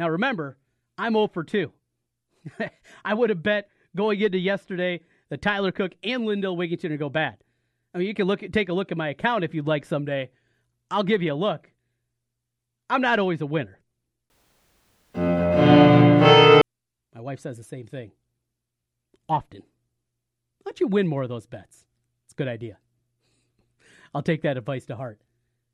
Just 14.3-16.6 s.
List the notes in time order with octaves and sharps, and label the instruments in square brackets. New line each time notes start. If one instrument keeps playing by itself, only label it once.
[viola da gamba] F2
B2 D3 F3
D3 D#3 A4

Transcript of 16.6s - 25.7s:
My wife says the same thing. Often. Why don't you win more of those bets? It's a good idea. I'll take that advice to heart.